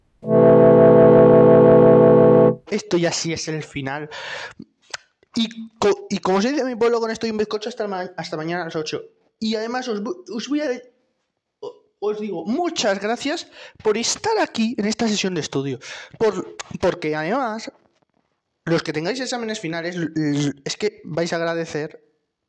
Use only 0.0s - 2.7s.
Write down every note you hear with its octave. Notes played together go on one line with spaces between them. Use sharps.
C3 E3 A3